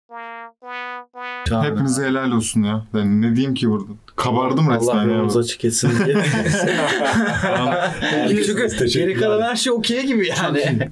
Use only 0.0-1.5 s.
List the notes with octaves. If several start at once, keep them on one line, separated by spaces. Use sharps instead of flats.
A#3
B3
B3